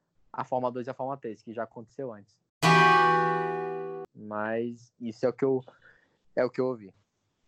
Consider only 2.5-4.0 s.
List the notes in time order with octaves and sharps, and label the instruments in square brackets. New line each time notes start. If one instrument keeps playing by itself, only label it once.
[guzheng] E3 B3 F#4 G4